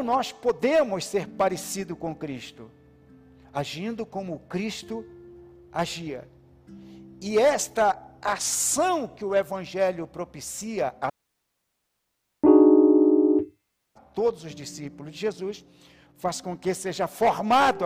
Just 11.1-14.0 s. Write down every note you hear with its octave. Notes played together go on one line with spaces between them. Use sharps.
D4 D#4 F#4 G#4